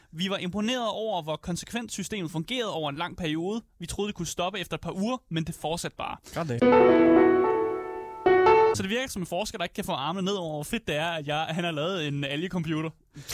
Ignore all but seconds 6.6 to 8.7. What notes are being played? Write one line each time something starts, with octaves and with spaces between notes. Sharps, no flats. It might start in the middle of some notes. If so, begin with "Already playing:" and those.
B3
A4
F#4
E4
E4
F#4
A4
F#4
A4